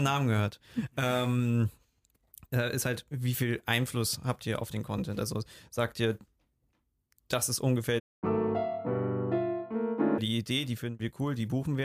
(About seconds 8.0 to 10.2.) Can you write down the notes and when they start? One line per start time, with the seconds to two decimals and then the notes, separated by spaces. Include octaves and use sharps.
8.23 G#1 F#3 A3 A4 D6 E6
8.55 E5 F5
8.84 G2 B2 G3
9.31 F4 E5
9.70 A3 A#3
9.98 D#3 G#3 A3 C#4 D4 F4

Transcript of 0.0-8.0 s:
Namen gehört. ähm, äh, ist halt, wie viel Einfluss habt ihr auf den Content? Also sagt ihr, das ist ungefähr